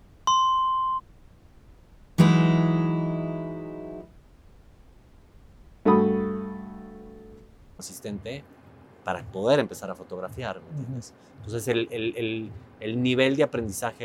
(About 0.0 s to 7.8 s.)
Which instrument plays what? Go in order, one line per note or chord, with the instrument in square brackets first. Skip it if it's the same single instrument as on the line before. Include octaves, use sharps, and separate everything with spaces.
[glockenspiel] C6
[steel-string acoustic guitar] E3 F#3 G#3 D#4 E4
[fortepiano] G2 A3 F#4 B5 D#6